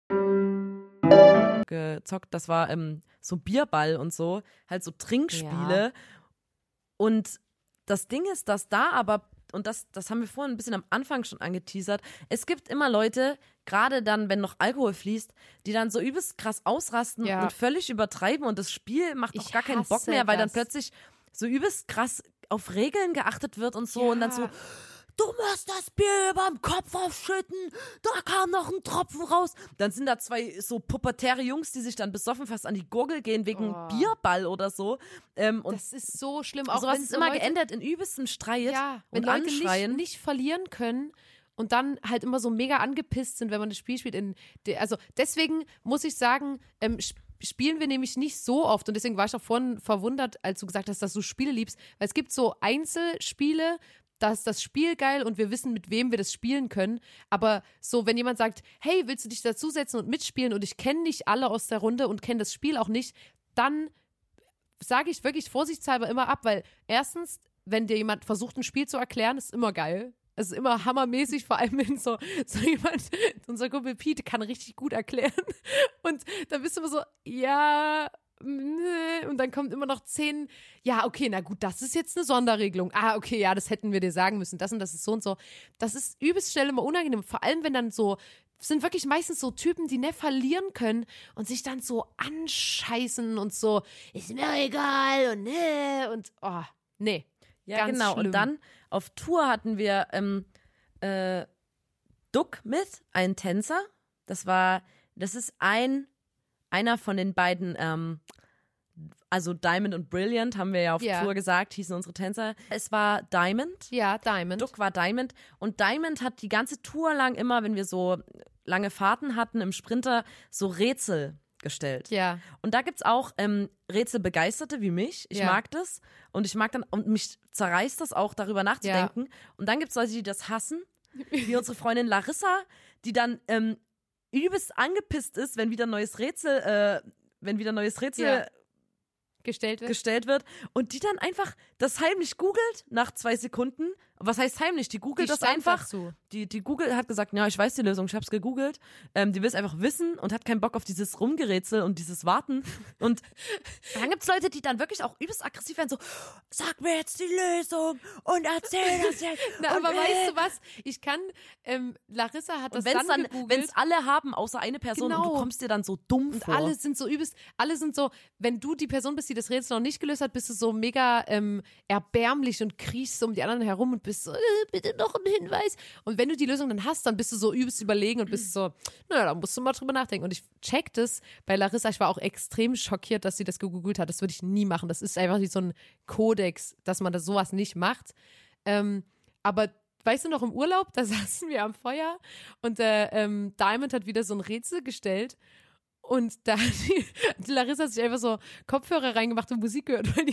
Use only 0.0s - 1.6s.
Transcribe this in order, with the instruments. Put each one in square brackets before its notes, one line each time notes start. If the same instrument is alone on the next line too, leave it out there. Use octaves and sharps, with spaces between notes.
[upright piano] G3
E3
[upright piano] G3 [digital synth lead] D5
[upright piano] A3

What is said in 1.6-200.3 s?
gezockt, das war ähm, so Bierball und so, halt so Trinkspiele. Und das Ding ist, dass da aber, und das, das haben wir vorhin ein bisschen am Anfang schon angeteasert, es gibt immer Leute, gerade dann, wenn noch Alkohol fließt, die dann so übelst krass ausrasten Ja. und völlig übertreiben und das Spiel macht auch Ich gar keinen Bock mehr, weil dann das. plötzlich so übelst krass auf Regeln geachtet wird und so Ja. und dann so, du musst das Bier überm Kopf aufschütten, da kam noch ein Tropfen raus. Dann sind da zwei so pubertäre Jungs, die sich dann besoffen fast an die Gurgel gehen wegen Oh. Bierball oder so. Ähm, und Das ist so schlimm. Auch sowas ist immer Leute, geendet in übelsten Streit Ja, wenn und Leute nicht, Anschreien. nicht verlieren können und dann halt immer so mega angepisst sind, wenn man das Spiel spielt. In de, also deswegen muss ich sagen, ähm, sp- spielen wir nämlich nicht so oft und deswegen war ich auch vorhin verwundert, als du gesagt hast, dass du Spiele liebst, weil es gibt so Einzelspiele, da ist das Spiel geil und wir wissen, mit wem wir das spielen können. Aber so, wenn jemand sagt, hey, willst du dich dazusetzen und mitspielen und ich kenne nicht alle aus der Runde und kenne das Spiel auch nicht, dann sage ich wirklich vorsichtshalber immer ab, weil erstens, wenn dir jemand versucht, ein Spiel zu erklären, ist immer geil. Es ist immer hammermäßig, vor allem wenn so, so jemand, unser Kumpel Pete kann richtig gut erklären. Und dann bist du immer so, ja. Und dann kommt immer noch zehn, ja, okay, na gut, das ist jetzt eine Sonderregelung. Ah, okay, ja, das hätten wir dir sagen müssen. Das und das ist so und so. Das ist übelst schnell immer unangenehm. Vor allem, wenn dann so, sind wirklich meistens so Typen, die nicht verlieren können und sich dann so anscheißen und so, ist mir egal und nee, und oh, nee. Ja, Ganz genau. schlimm. Und dann auf Tour hatten wir ähm, äh, Duck mit, einen Tänzer. Das war, das ist ein, einer von den beiden, ähm, also Diamond und Brilliant haben wir ja auf Ja. Tour gesagt, hießen unsere Tänzer. Es war Diamond. Ja, Diamond. Duck war Diamond und Diamond hat die ganze Tour lang immer, wenn wir so lange Fahrten hatten im Sprinter, so Rätsel gestellt. Ja. Und da gibt's auch ähm, Rätselbegeisterte wie mich. Ich Ja. mag das und ich mag dann und mich zerreißt das auch darüber nachzudenken. Und dann gibt's Leute, die das hassen, wie unsere Freundin Larissa, die dann ähm, übelst angepisst ist, wenn wieder ein neues Rätsel, äh, wenn wieder neues Rätsel Ja. gestellt wird. gestellt wird und die dann einfach das heimlich googelt nach zwei Sekunden Was heißt heimlich? Die googelt Die das einfach. dazu. Die, die Google hat gesagt, ja, ich weiß die Lösung, ich hab's gegoogelt. Ähm, die will es einfach wissen und hat keinen Bock auf dieses Rumgerätsel und dieses Warten. Und dann gibt's Leute, die dann wirklich auch übelst aggressiv werden, so, sag mir jetzt die Lösung und erzähl das jetzt. Na, aber äh, weißt du was? Ich kann, ähm, Larissa hat das Und wenn's dann, dann, gegoogelt. wenn's alle haben, außer eine Person, und du Genau. kommst dir dann so dumm Und vor. alle sind so übelst, alle sind so, wenn du die Person bist, die das Rätsel noch nicht gelöst hat, bist du so mega ähm, erbärmlich und kriechst so um die anderen herum und bist so, äh, bitte noch ein Hinweis. Und wenn du die Lösung dann hast, dann bist du so übelst überlegen und bist so, naja, da musst du mal drüber nachdenken. Und ich check das bei Larissa, ich war auch extrem schockiert, dass sie das gegoogelt hat. Das würde ich nie machen. Das ist einfach wie so ein Kodex, dass man das sowas nicht macht. Ähm, aber weißt du noch im Urlaub, da saßen wir am Feuer und der ähm, Diamond hat wieder so ein Rätsel gestellt und da hat die, Larissa sich einfach so Kopfhörer reingemacht und Musik gehört, weil die